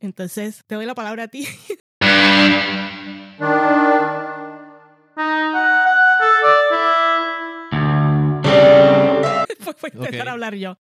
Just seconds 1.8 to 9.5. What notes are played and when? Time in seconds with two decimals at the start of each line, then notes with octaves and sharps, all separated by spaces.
2.02 G2
3.40 D#3 D4
5.18 D#4
5.54 F#5
5.85 F#5
6.21 A4
6.43 D5
6.72 E4
7.72 D2
8.44 C#3 G3 C4 D4 A4
9.23 E5 F5